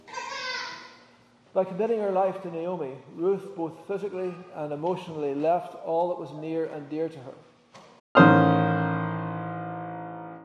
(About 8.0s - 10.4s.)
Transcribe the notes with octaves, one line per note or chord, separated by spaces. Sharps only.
A1 D#3 C#4 C5 D#6 F6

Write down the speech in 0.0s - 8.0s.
By committing her life to Naomi, Ruth both physically and emotionally left all that was near and dear to her.